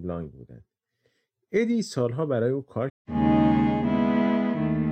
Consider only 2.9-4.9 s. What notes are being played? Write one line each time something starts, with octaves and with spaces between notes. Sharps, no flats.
D#2 C#3 G#3 D#4 G#4
G#3 B3 E4
D#2 D#3 A3